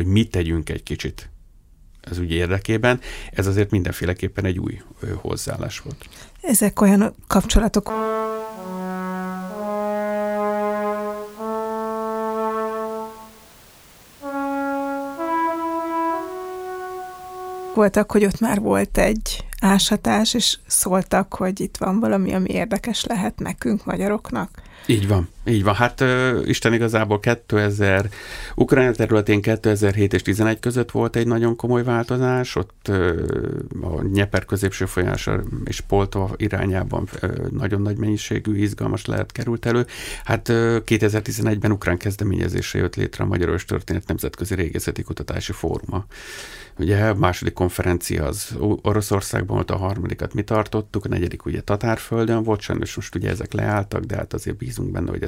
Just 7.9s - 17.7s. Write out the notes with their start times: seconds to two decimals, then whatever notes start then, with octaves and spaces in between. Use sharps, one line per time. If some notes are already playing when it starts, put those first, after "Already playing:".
Already playing: A3
8.55 F#3
9.50 G#3
11.39 A3
14.23 C#4
15.18 E4
15.49 E4
15.81 E4
16.13 F#4
17.07 F#4